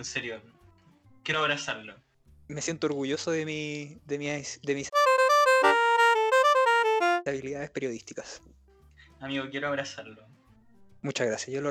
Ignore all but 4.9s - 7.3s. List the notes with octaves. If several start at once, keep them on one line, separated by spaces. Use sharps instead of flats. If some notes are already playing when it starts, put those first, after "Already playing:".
D5
C5
C5
D5
C5
D4 G4 A#4
A#4
A4
C5
D5
C5
A#4
A4
F4